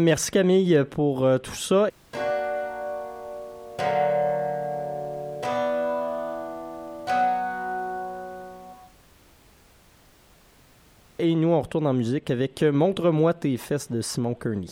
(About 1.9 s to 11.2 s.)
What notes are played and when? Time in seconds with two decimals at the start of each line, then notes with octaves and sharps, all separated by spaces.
2.13 A#3 D4 F#4
3.79 D3 F#3 A#3
5.43 E3 B3 D4
7.07 F#3 B3 F#4